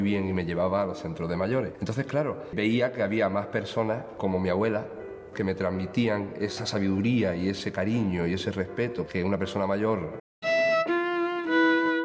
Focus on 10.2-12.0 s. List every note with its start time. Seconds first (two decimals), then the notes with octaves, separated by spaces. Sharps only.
10.44 E5
10.89 F4
11.48 E4 B4